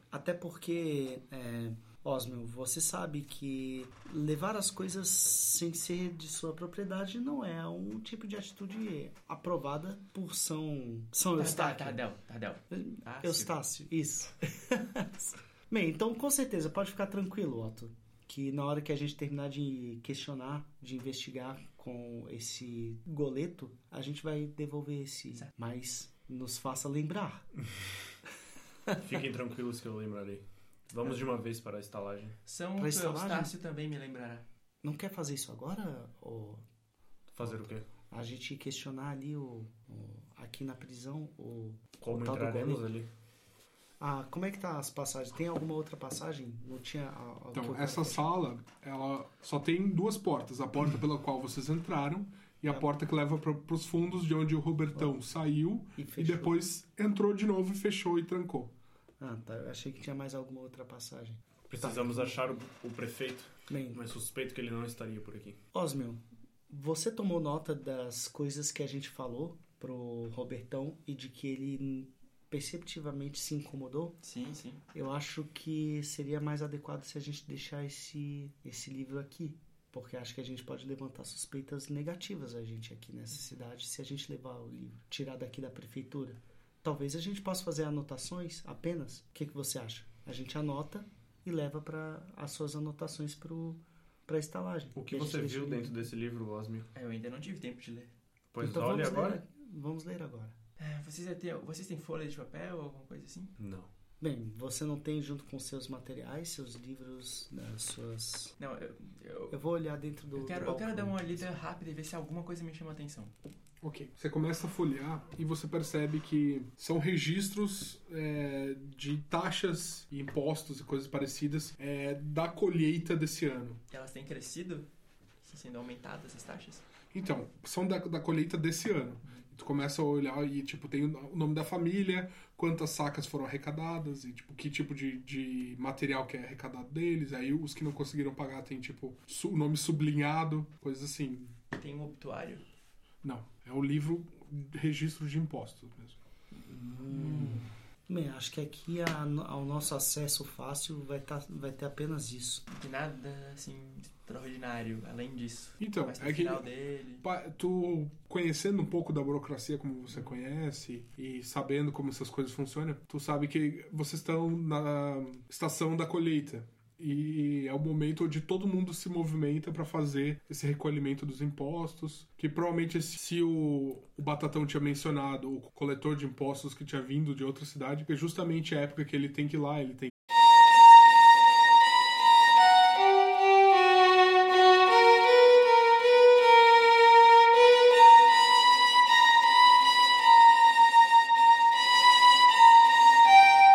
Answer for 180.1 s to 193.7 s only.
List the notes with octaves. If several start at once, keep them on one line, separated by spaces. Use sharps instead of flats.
A#5
A#5
A#5
A#5
B5
A#5
F#5
G4
G4
F#4
F#4
A#4
B4
A#4
B4
A#4
B4
A#5
B5
A#5
B5
B5
A#5
A#5
B5
A#5
A#5
G5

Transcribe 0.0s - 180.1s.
Até porque, é, Osmio, você sabe que levar as coisas sem ser de sua propriedade não é um tipo de atitude aprovada por São, São Tá, Eustáquio. Tardel, Tardel. Eustácio, isso. Bem, então com certeza, pode ficar tranquilo, Otto. Que na hora que a gente terminar de questionar, de investigar com esse goleto, a gente vai devolver esse. Certo. Mas nos faça lembrar. Fiquem tranquilos que eu lembrarei. Vamos de uma vez para a estalagem. São Pra estalagem? Eustácio também me lembrará. Não quer fazer isso agora? Ou Fazer o quê? a gente questionar ali o, o- aqui na prisão o, Como o entraremos ali? Ah, como é que tá as passagens? Tem alguma outra passagem? Não tinha. a- a- Então, essa sala, ela só tem duas portas. A porta pela qual vocês entraram e a Tá. porta que leva para os fundos de onde o Robertão saiu E e depois entrou de novo e fechou e trancou. Ah, tá. Eu achei que tinha mais alguma outra passagem. Precisamos achar o, o prefeito, Bem, mas suspeito que ele não estaria por aqui. Osmio, você tomou nota das coisas que a gente falou pro Robertão e de que ele perceptivamente se incomodou? Sim, sim. Eu acho que seria mais adequado se a gente deixar esse, esse livro aqui. Porque acho que a gente pode levantar suspeitas negativas a gente aqui nessa cidade se a gente levar o livro, tirar daqui da prefeitura. Talvez a gente possa fazer anotações apenas. O que, que você acha? A gente anota e leva para as suas anotações para a estalagem. O que você viu o livro. dentro desse livro, Osmio? Eu ainda não tive tempo de ler. Pois Então vamos agora. Ler, vamos ler agora. Ah, Vocês têm, vocês têm folha de papel ou alguma coisa assim? Não. Bem, você não tem junto com seus materiais, seus livros, as suas. Não, eu, eu, Eu vou olhar dentro do. eu quero, do eu quero dar uma lida rápida e ver se alguma coisa me chama a atenção. Ok. Você começa a folhear e você percebe que são registros é, de taxas e impostos e coisas parecidas é, da colheita desse ano. Elas têm crescido? Estão sendo aumentadas essas taxas? Então, são da, da colheita desse ano. Tu começa a olhar e, tipo, tem o nome da família, quantas sacas foram arrecadadas e, tipo, que tipo de, de material que é arrecadado deles. Aí os que não conseguiram pagar tem, tipo, su- o nome sublinhado, coisas assim. Tem um obituário? Não, é o livro de registro de impostos mesmo. Bem, acho que aqui a- ao nosso acesso fácil vai, tá, vai ter apenas isso. Tem nada, assim, extraordinário além disso. Então, é que- final dele... Tu conhecendo um pouco da burocracia como você conhece e sabendo como essas coisas funcionam, tu sabe que vocês estão na estação da colheita. E é o momento onde todo mundo se movimenta para fazer esse recolhimento dos impostos. Que provavelmente, se o, o Batatão tinha mencionado o coletor de impostos que tinha vindo de outra cidade, é justamente a época que ele tem que ir lá, ele tem